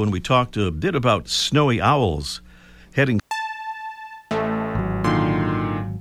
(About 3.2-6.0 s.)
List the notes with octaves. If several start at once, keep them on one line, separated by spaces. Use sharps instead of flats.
A5
A1 A3
G#1 F#3
A#2 D3 D#3 C6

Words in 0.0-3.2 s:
when we talked uh, a bit about snowy owls heading